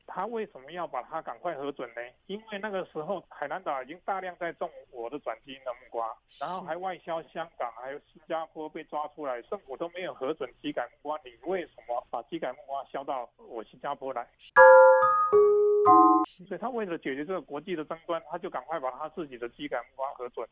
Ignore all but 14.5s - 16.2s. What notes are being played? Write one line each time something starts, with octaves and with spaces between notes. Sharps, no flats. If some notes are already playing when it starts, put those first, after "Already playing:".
C5 A5 B5 D6 F6 G#6
D#6
G#4
D#4 E4 F#5 C6 D#6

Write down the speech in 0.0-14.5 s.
它为什么要把它赶快核准呢？因为那个时候海南岛已经大量在种我的转基因的木瓜，然后还外销香港，还有新加坡被抓出来，政府都没有核准基改木瓜，你为什么把基改木瓜销到我新加坡来？